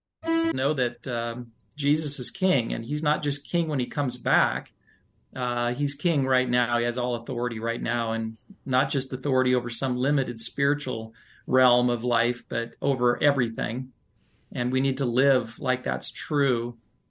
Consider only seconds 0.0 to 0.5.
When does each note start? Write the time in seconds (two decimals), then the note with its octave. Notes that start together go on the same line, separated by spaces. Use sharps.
0.25 E4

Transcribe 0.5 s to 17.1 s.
know that um, Jesus is king, and he's not just king when he comes back. Uh, he's king right now. He has all authority right now, and not just authority over some limited spiritual realm of life, but over everything. And we need to live like that's true